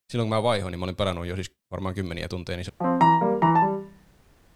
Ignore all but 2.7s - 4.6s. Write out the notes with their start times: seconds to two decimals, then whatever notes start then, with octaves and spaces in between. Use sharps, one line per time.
2.80 F3 C4
3.01 E3 A#5
3.21 G3 A#3
3.42 E3 A#5
3.55 A5
3.62 G3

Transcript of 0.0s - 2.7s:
silloin kun mä vaihoin, niin mä olin parannut jo siis varmaan kymmeniä tunteja, niin se